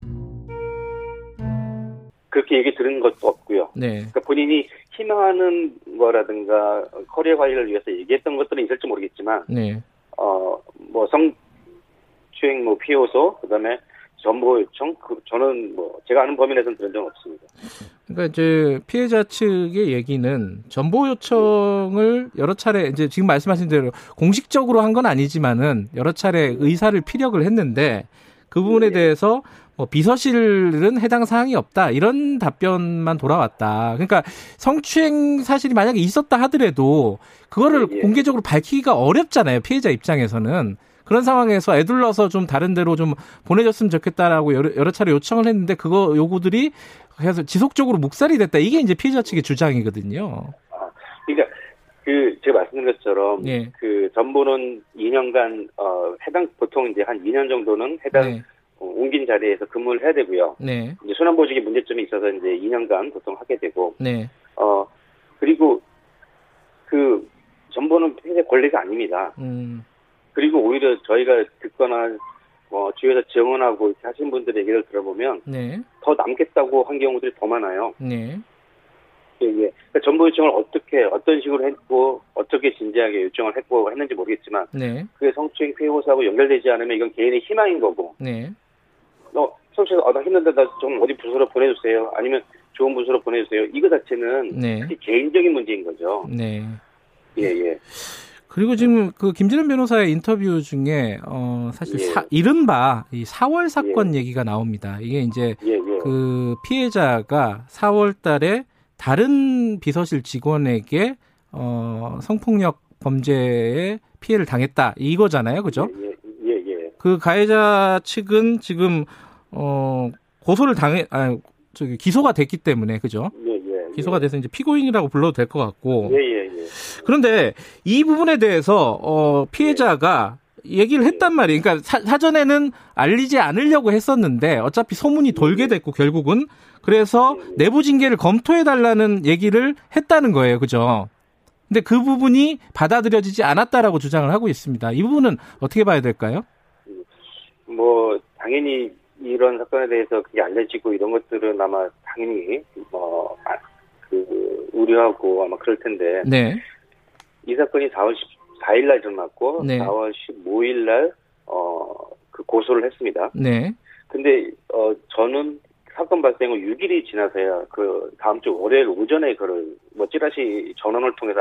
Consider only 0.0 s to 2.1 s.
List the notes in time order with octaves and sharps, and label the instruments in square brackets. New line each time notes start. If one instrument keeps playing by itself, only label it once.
[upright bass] A#1 B2
[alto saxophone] A#4
[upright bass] B2 D3 [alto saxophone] A3